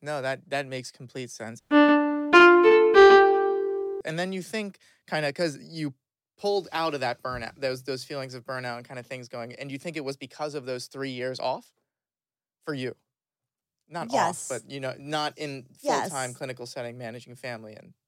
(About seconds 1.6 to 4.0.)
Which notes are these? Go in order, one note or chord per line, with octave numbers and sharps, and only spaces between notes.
D4
F4
A4
G4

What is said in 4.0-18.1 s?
And then you think kind of because you pulled out of that burnout, those those feelings of burnout and kind of things going. And you think it was because of those three years off for you? Not yes. off, but you know, not in full time yes. clinical setting, managing family and.